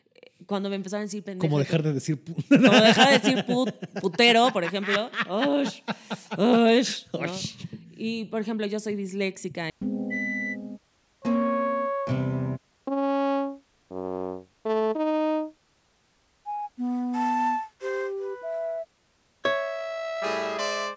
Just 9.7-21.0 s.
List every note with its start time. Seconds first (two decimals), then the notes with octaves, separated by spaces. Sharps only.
9.82 G#3 B3 C4
10.11 B6
11.25 A#3 C4 C#4 C#5
12.07 E2 C3 G3
12.88 C#4
13.91 F#2
14.65 A3
14.95 D#4
16.46 G#5
16.78 B3
17.15 A5
17.82 G4 C5
18.19 B4
18.43 E5
19.45 C#5 E5
20.22 A2 G3 G#4
20.58 G#3 C5 D5